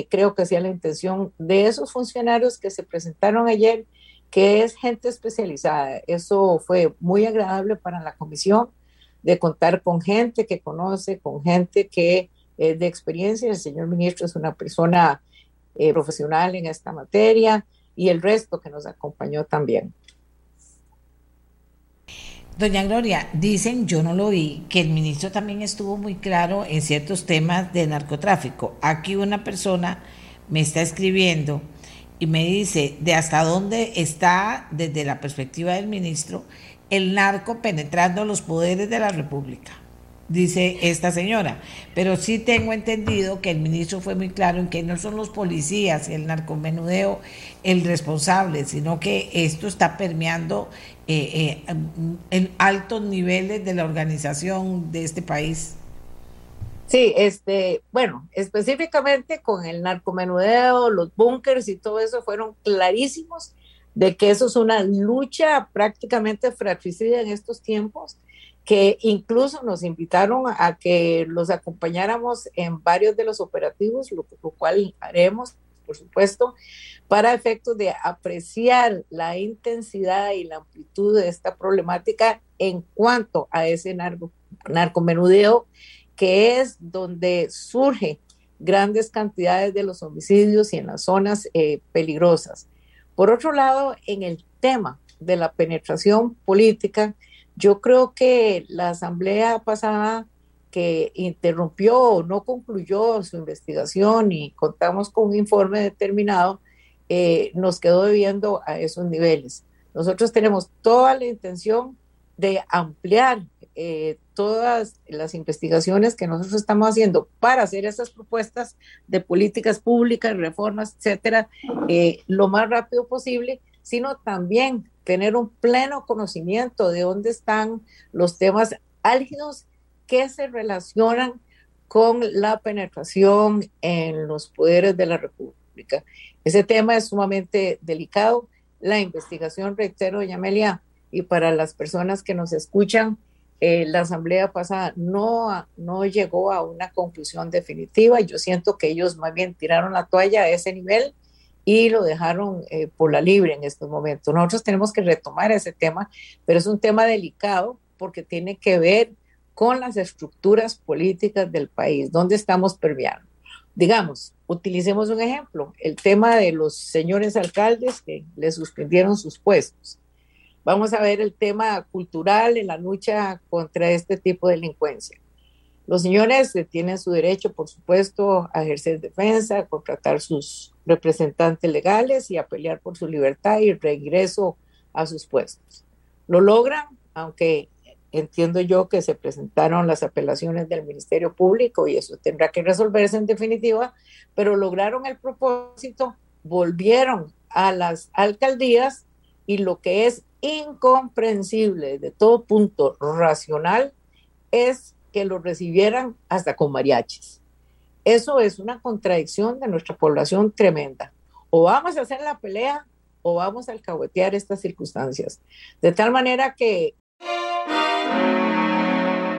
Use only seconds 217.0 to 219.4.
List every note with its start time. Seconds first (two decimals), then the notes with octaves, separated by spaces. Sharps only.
217.23 F4 D5
217.68 D#4 G4 B4 D#5 F5
218.05 F#3 A3 C4 D#4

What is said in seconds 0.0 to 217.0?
creo que sea la intención de esos funcionarios que se presentaron ayer que es gente especializada. Eso fue muy agradable para la comisión de contar con gente que conoce, con gente que es de experiencia. El señor ministro es una persona eh, profesional en esta materia y el resto que nos acompañó también. Doña Gloria, dicen, yo no lo vi, que el ministro también estuvo muy claro en ciertos temas de narcotráfico. Aquí una persona me está escribiendo y me dice de hasta dónde está desde la perspectiva del ministro el narco penetrando los poderes de la República dice esta señora. Pero sí tengo entendido que el ministro fue muy claro en que no son los policías y el narcomenudeo el responsable, sino que esto está permeando eh, eh, en altos niveles de la organización de este país. Sí, este, bueno, específicamente con el narcomenudeo, los búnkers y todo eso fueron clarísimos de que eso es una lucha prácticamente fratricida en estos tiempos que incluso nos invitaron a que los acompañáramos en varios de los operativos, lo, cual haremos, por supuesto, para efectos de apreciar la intensidad y la amplitud de esta problemática en cuanto a ese narco, narcomenudeo, que es donde surge grandes cantidades de los homicidios y en las zonas eh, peligrosas. Por otro lado, en el tema de la penetración política, yo creo que la asamblea pasada que interrumpió o no concluyó su investigación y contamos con un informe determinado, eh, nos quedó debiendo a esos niveles. Nosotros tenemos toda la intención de ampliar eh, todas las investigaciones que nosotros estamos haciendo para hacer esas propuestas de políticas públicas, reformas, etcétera, eh, lo más rápido posible, sino también tener un pleno conocimiento de dónde están los temas álgidos que se relacionan con la penetración en los poderes de la República. Ese tema es sumamente delicado. La investigación, reitero, doña Amelia, y para las personas que nos escuchan, eh, la asamblea pasada no, no llegó a una conclusión definitiva. Yo siento que ellos más bien tiraron la toalla a ese nivel y lo dejaron eh, por la libre en estos momentos. Nosotros tenemos que retomar ese tema, pero es un tema delicado porque tiene que ver con las estructuras políticas del país, donde estamos permeando. Digamos, utilicemos un ejemplo, el tema de los señores alcaldes que le suspendieron sus puestos. Vamos a ver el tema cultural en la lucha contra este tipo de delincuencia. Los señores tienen su derecho, por supuesto, a ejercer defensa, a contratar sus representantes legales y a pelear por su libertad y regreso a sus puestos. Lo logran, aunque entiendo yo que se presentaron las apelaciones del Ministerio Público y eso tendrá que resolverse en definitiva, pero lograron el propósito, volvieron a las alcaldías y lo que es incomprensible de todo punto racional es que lo recibieran hasta con mariachis. Eso es una contradicción de nuestra población tremenda. O vamos a hacer la pelea o vamos a alcahuetear estas circunstancias. De tal manera que